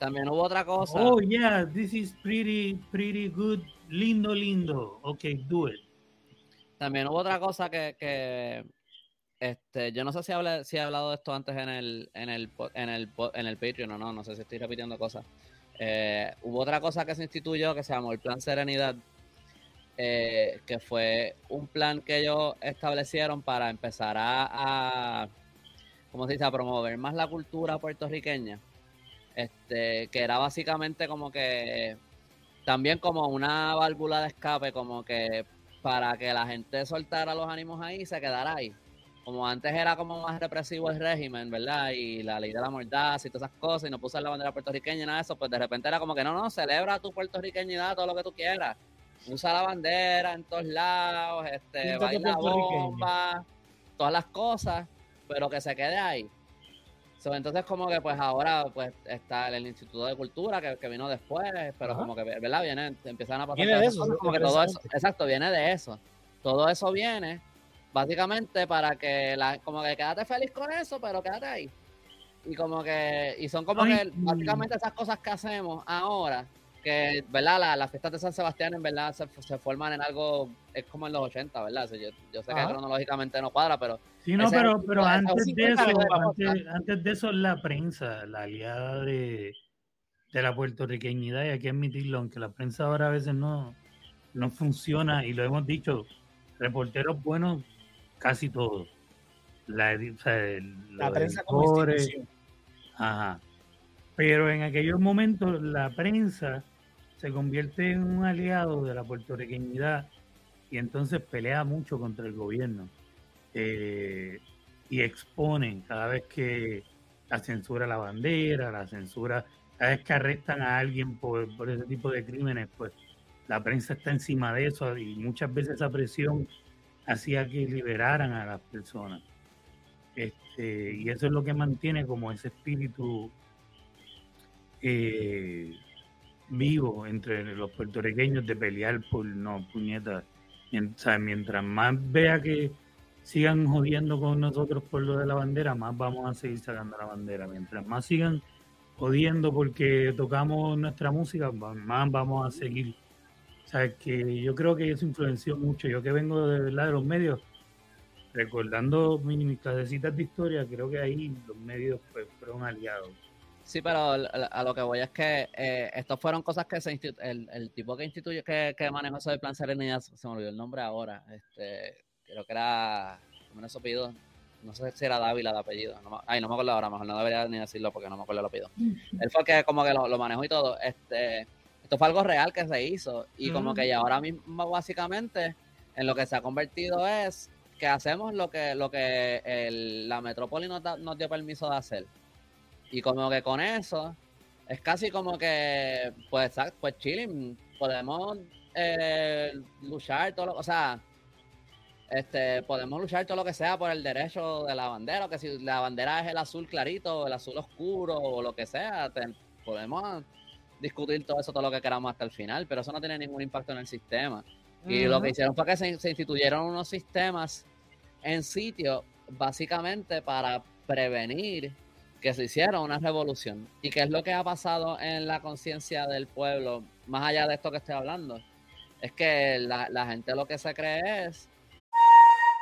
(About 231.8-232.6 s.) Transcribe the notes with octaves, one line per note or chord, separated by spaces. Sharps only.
A#5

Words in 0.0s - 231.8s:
También hubo otra cosa. Oh, yeah, this is pretty, pretty good. Lindo, lindo. Ok, do it. También hubo otra cosa que, que este, yo no sé si, hable, si he hablado de esto antes en el, en el, en el, en el Patreon o no, no sé si estoy repitiendo cosas. Eh, hubo otra cosa que se instituyó que se llamó el Plan Serenidad, eh, que fue un plan que ellos establecieron para empezar a, a ¿cómo se dice?, a promover más la cultura puertorriqueña este, que era básicamente como que también como una válvula de escape, como que para que la gente soltara los ánimos ahí y se quedara ahí. Como antes era como más represivo el régimen, ¿verdad? Y la ley de la mordaz y todas esas cosas, y no puso la bandera puertorriqueña y nada de eso, pues de repente era como que no, no, celebra tu puertorriqueñidad, todo lo que tú quieras. Usa la bandera en todos lados, este, baila bomba, todas las cosas, pero que se quede ahí entonces como que pues ahora pues está el Instituto de Cultura que, vino después, pero como que, ¿verdad? Viene, empiezan a pasar viene eso, como que todo eso, exacto, viene de eso. Todo eso viene básicamente para que la, como que quédate feliz con eso, pero quédate ahí. Y como que, y son como que básicamente esas cosas que hacemos ahora, que, ¿verdad? Las la fiestas de San Sebastián en verdad se, se, forman en algo, es como en los 80, ¿verdad? yo, yo, sé que cronológicamente no cuadra, pero... Sí, no, pero, pero antes, de eso, antes, antes, de eso, la prensa, la aliada de, de la puertorriqueñidad, y hay que admitirlo, aunque la prensa ahora a veces no, no funciona, y lo hemos dicho, reporteros buenos, casi todos. La, o sea, la prensa como Ajá. Pero en aquellos momentos la prensa se convierte en un aliado de la puertorriqueñidad y entonces pelea mucho contra el gobierno eh, y exponen cada vez que la censura la bandera, la censura, cada vez que arrestan a alguien por, ese tipo de crímenes, pues la prensa está encima de eso y muchas veces esa presión hacía que liberaran a las personas. Este, y eso es lo que mantiene como ese espíritu eh, vivo entre los puertorriqueños de pelear por no puñetas. Mientras, mientras más vea que sigan jodiendo con nosotros por lo de la bandera, más vamos a seguir sacando la bandera. Mientras más sigan jodiendo porque tocamos nuestra música, más vamos a seguir. O sea, que yo creo que eso influenció mucho. Yo que vengo de verdad de los medios, recordando mis clasecitas de historia, creo que ahí los medios pues, fueron aliados. Sí, pero a lo que voy es que eh, estas fueron cosas que se el, el tipo que instituyó, que, manejó eso del plan Serenidad, se me olvidó el nombre ahora, este, creo que era, ¿cómo era su apellido? No sé si era Dávila de apellido, no, ay, no me acuerdo ahora, mejor no debería ni decirlo porque no me acuerdo el apellido. Él fue el que como que lo, lo, manejó y todo, este, esto fue algo real que se hizo y como que ya ahora mismo básicamente en lo que se ha convertido es que hacemos lo que, lo que el, la metrópoli nos, nos dio permiso de hacer y como que con eso, es casi como que, pues, pues chilling, podemos eh, luchar, todo lo, o sea, este, podemos luchar todo lo que sea por el derecho de la bandera, que si la bandera es el azul clarito, el azul oscuro, o lo que sea, podemos discutir todo eso, todo lo que queramos hasta el final, pero eso no tiene ningún impacto en el sistema. Y lo que hicieron fue que se, se instituyeron unos sistemas en sitio, básicamente para prevenir que se hiciera una revolución. ¿Y qué es lo que ha pasado en la conciencia del pueblo, más allá de esto que estoy hablando? Es que la, la gente lo que se cree es